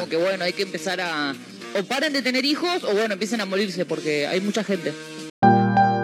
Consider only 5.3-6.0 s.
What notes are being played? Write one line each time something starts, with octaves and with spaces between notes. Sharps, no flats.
A#2 G3 G5
G5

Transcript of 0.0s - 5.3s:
Como que bueno, hay que empezar a. O paren de tener hijos o bueno, empiecen a morirse porque hay mucha gente.